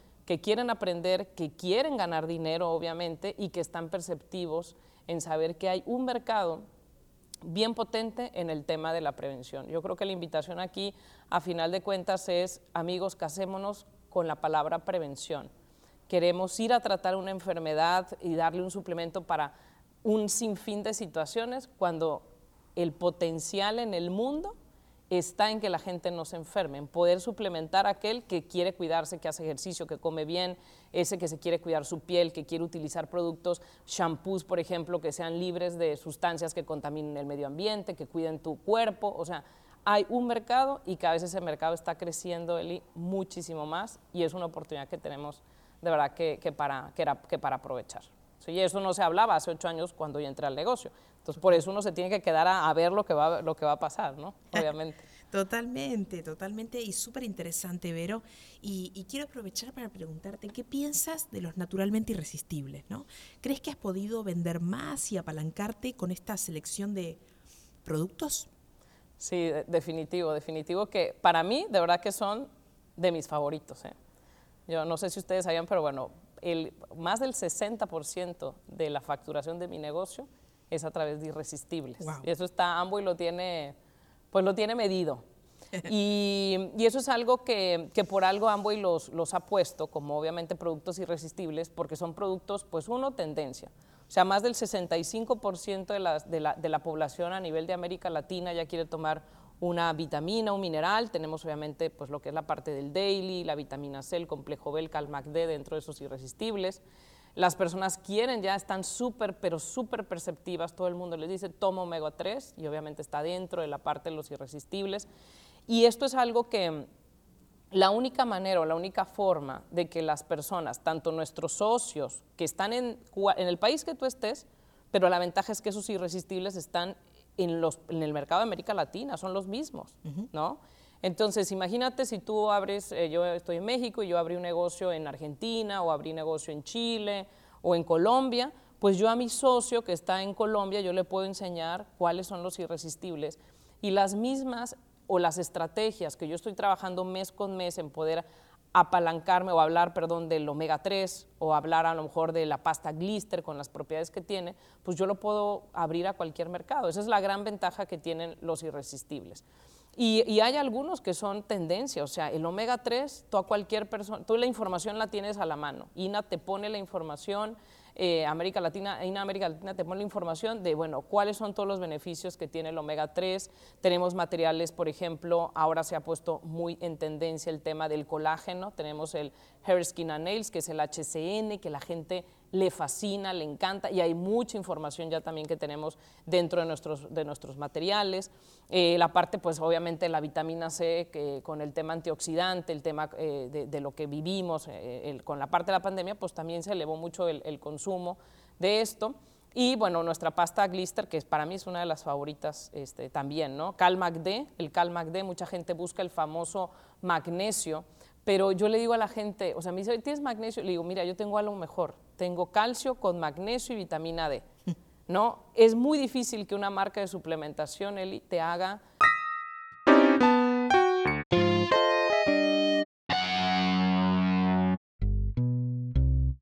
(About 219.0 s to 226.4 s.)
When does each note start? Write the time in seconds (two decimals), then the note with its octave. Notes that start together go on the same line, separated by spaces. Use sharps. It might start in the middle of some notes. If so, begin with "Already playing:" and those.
219.01 D#6 E6 A#6 B6
219.87 C4 C#4 D#4 E4 G4 D5
220.20 B3 A5
220.70 F#4 G5
221.05 D2 C#7
221.32 G#2 F3 F4
221.72 F4 A4 C5 D#5
222.10 G#4 E5
222.27 G3 D4
223.10 F#2 F#5
225.01 G1
225.37 B2
225.95 C2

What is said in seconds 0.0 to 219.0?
que quieren aprender, que quieren ganar dinero, obviamente, y que están perceptivos en saber que hay un mercado bien potente en el tema de la prevención. Yo creo que la invitación aquí, a final de cuentas, es, amigos, casémonos con la palabra prevención. Queremos ir a tratar una enfermedad y darle un suplemento para un sinfín de situaciones cuando el potencial en el mundo está en que la gente no se enferme, en poder suplementar a aquel que quiere cuidarse, que hace ejercicio, que come bien, ese que se quiere cuidar su piel, que quiere utilizar productos, shampoos, por ejemplo, que sean libres de sustancias que contaminen el medio ambiente, que cuiden tu cuerpo, o sea, hay un mercado y cada vez ese mercado está creciendo, Eli, muchísimo más y es una oportunidad que tenemos de verdad que, para, que, era, que para aprovechar. Y eso no se hablaba hace ocho años cuando yo entré al negocio. Entonces, por eso uno se tiene que quedar a, ver lo que, va, lo que va a pasar, ¿no? Obviamente. totalmente, totalmente. Y súper interesante, Vero. Y, quiero aprovechar para preguntarte, ¿qué piensas de los naturalmente irresistibles, ¿no? ¿Crees que has podido vender más y apalancarte con esta selección de productos? Sí, definitivo, definitivo que para mí, de verdad que son de mis favoritos. ¿eh? Yo no sé si ustedes sabían, pero bueno, el, más del 60% de la facturación de mi negocio es a través de irresistibles. Eso está, y lo tiene, pues lo tiene medido. y, eso es algo que, por algo Amway los, los ha puesto como obviamente productos irresistibles, porque son productos, pues uno, tendencia. O sea, más del 65% de la, de, la, de la población a nivel de América Latina ya quiere tomar una vitamina, un mineral, tenemos obviamente pues lo que es la parte del daily, la vitamina C, el complejo B, el CalMAC D dentro de esos irresistibles. Las personas quieren, ya están súper, pero súper perceptivas, todo el mundo les dice toma omega 3 y obviamente está dentro de la parte de los irresistibles. Y esto es algo que la única manera o la única forma de que las personas, tanto nuestros socios que están en, en el país que tú estés, pero la ventaja es que esos irresistibles están en, los, en el mercado de América Latina, son los mismos, ¿no? Entonces, imagínate si tú abres, eh, yo estoy en México y yo abrí un negocio en Argentina o abrí negocio en Chile o en Colombia, pues yo a mi socio que está en Colombia, yo le puedo enseñar cuáles son los irresistibles y las mismas o las estrategias que yo estoy trabajando mes con mes en poder apalancarme o hablar, perdón, del omega 3 o hablar a lo mejor de la pasta glister con las propiedades que tiene, pues yo lo puedo abrir a cualquier mercado. Esa es la gran ventaja que tienen los irresistibles. Y, hay algunos que son tendencia, o sea, el omega 3, tú a cualquier persona, tú la información la tienes a la mano. INA te pone la información, eh, América Latina, INA América Latina te pone la información de, bueno, cuáles son todos los beneficios que tiene el omega 3. Tenemos materiales, por ejemplo, ahora se ha puesto muy en tendencia el tema del colágeno. Tenemos el Hair Skin and Nails, que es el HCN, que la gente le fascina, le encanta y hay mucha información ya también que tenemos dentro de nuestros, de nuestros materiales. Eh, la parte, pues obviamente la vitamina C, que con el tema antioxidante, el tema eh, de, lo que vivimos con la parte de la pandemia, pues también se elevó mucho el, el consumo de esto. Y bueno, nuestra pasta Glister, que para mí es una de las favoritas este, también, ¿no? CalMAC-D, el CalMAC-D, mucha gente busca el famoso magnesio, pero yo le digo a la gente, o sea, me dice, ¿tienes magnesio? Le digo, mira, yo tengo algo mejor, tengo calcio con magnesio y vitamina D, ¿no? Es muy difícil que una marca de suplementación, Eli, te haga